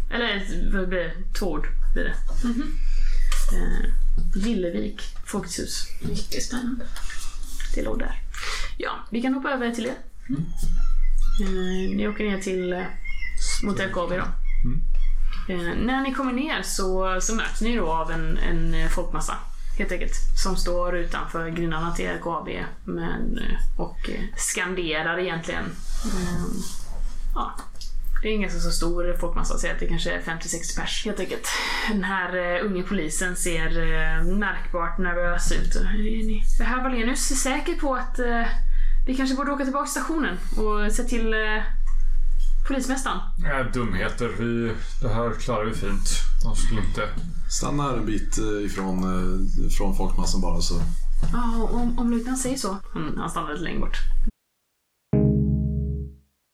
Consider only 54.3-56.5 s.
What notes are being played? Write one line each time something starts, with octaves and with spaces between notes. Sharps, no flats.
C#2 C3 D#3 G#3